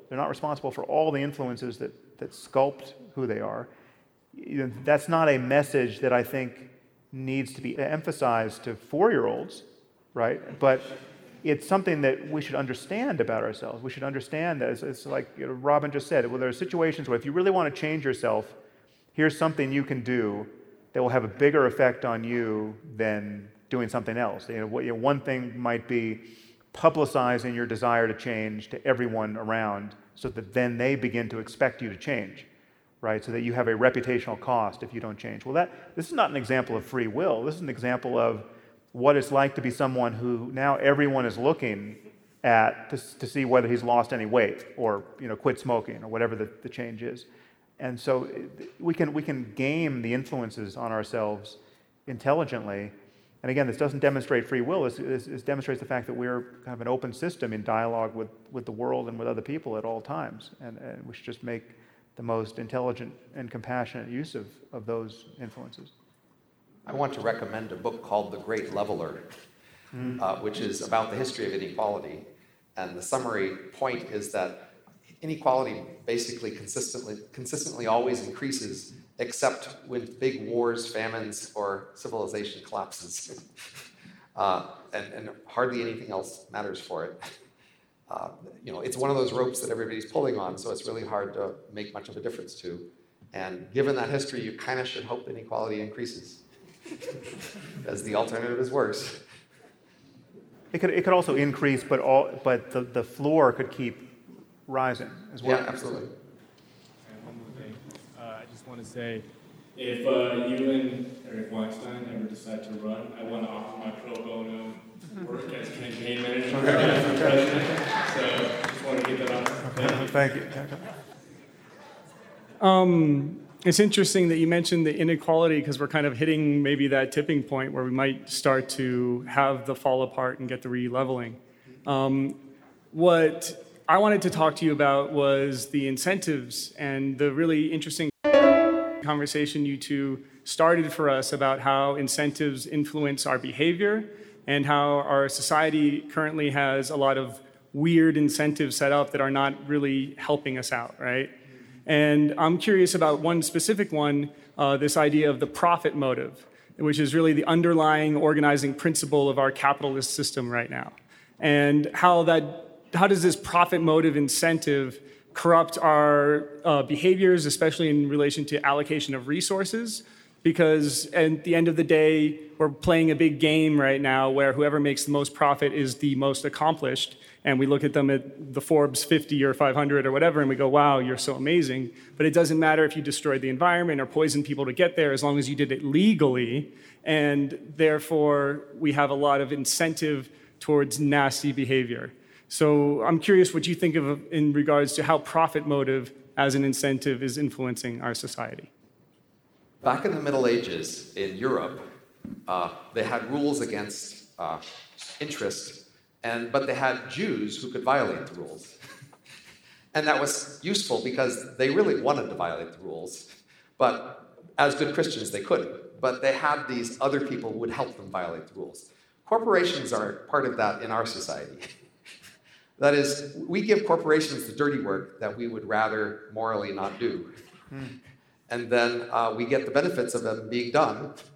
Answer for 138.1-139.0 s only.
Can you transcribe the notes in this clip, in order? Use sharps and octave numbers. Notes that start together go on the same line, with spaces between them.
D4
C#4
E4